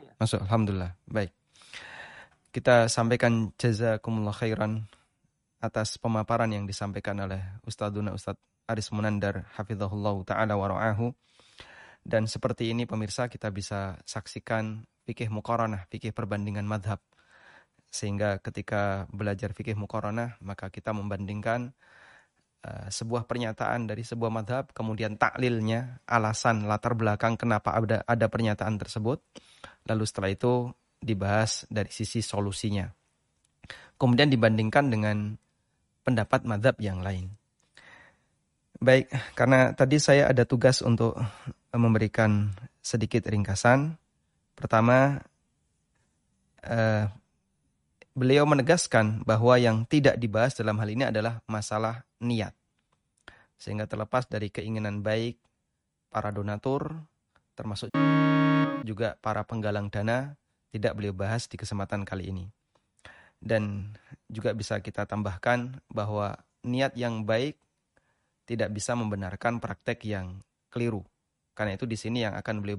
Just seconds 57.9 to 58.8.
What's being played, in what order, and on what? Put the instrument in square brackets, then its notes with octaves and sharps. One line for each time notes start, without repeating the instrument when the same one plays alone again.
[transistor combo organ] D#3 C#4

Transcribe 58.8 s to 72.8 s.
juga para penggalang dana, tidak beliau bahas di kesempatan kali ini. Dan juga bisa kita tambahkan bahwa niat yang baik tidak bisa membenarkan praktek yang keliru. Karena itu di sini yang akan beliau